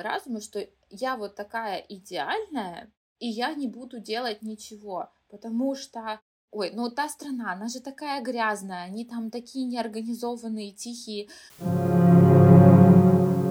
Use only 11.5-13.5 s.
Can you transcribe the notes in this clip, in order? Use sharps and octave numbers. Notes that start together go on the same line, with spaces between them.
G#2 C#3 F3 F#3